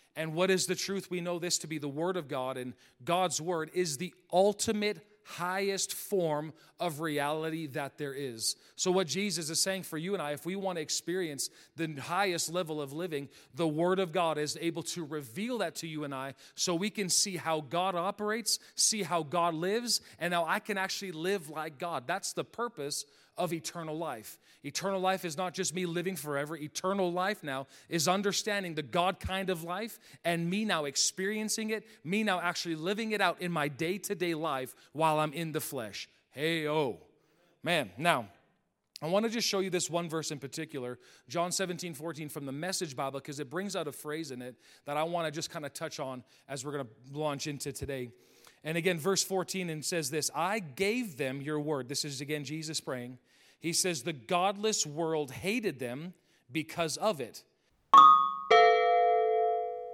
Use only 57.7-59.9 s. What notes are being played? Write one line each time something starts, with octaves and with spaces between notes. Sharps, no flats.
C#6 D#6
A4 B4 F5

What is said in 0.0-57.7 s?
And what is the truth? We know this to be the Word of God, and God's Word is the ultimate highest form of reality that there is. So, what Jesus is saying for you and I, if we want to experience the highest level of living, the Word of God is able to reveal that to you and I so we can see how God operates, see how God lives, and now I can actually live like God. That's the purpose of eternal life. Eternal life is not just me living forever. Eternal life now is understanding the God kind of life and me now experiencing it, me now actually living it out in my day to day life while I'm in the flesh. Hey, oh. Man, now, I want to just show you this one verse in particular, John 17, 14 from the Message Bible, because it brings out a phrase in it that I want to just kind of touch on as we're going to launch into today. And again, verse 14 and says this I gave them your word. This is again Jesus praying. He says, The godless world hated them because of it,